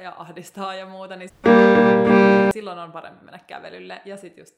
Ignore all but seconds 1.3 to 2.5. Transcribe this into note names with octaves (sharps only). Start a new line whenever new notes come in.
G3 A#3
A#3
G3 A#3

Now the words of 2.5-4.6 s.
silloin on parempi mennä kävelylle ja sitten just